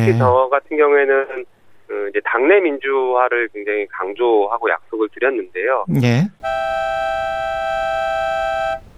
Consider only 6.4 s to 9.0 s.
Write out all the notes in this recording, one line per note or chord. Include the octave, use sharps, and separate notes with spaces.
E5 G5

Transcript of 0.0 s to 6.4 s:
특히 저 같은 경우에는 그 이제 당내 민주화를 굉장히 강조하고 약속을 드렸는데요. 예.